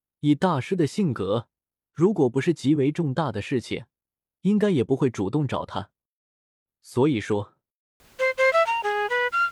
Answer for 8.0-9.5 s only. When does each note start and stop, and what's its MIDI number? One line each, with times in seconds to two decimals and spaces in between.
8.19 8.31 72
8.38 8.52 72
8.53 8.65 76
8.67 8.81 82
8.83 9.09 68
9.10 9.27 71
9.32 9.44 89